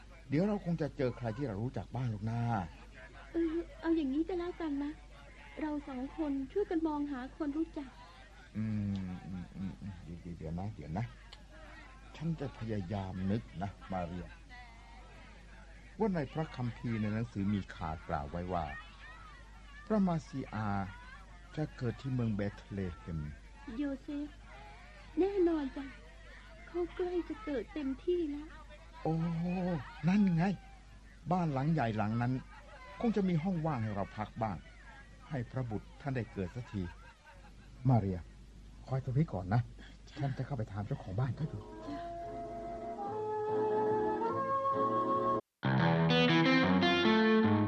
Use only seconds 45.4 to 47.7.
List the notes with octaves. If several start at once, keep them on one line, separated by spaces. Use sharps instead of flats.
C2
E2
B3
E3
C4
F#2
F4
A3
G#2